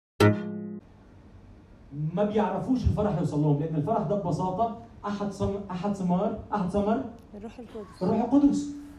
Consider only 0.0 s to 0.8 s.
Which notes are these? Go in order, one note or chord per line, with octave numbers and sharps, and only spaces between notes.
G#2 F3 G#3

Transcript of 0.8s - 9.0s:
ما بيعرفوش الفرح يوصل لهم لأن الفرح ده ببساطة أحد صم... أحد ثمار أحد ثمر الروح القدس. الروح القدس.